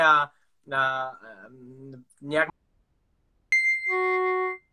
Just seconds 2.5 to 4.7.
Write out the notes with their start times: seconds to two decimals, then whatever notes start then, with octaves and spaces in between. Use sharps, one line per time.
3.52 C7
3.89 F#4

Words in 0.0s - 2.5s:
a a, nejak